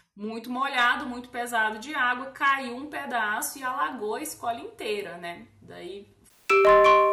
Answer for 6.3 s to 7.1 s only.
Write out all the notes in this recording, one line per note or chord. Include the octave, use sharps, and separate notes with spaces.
G4 E6 D7 E7
D#5 C6 A6
C6 C#6 D7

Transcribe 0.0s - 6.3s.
muito molhado, muito pesado de água, caiu um pedaço e alagou a escola inteira, né? Daí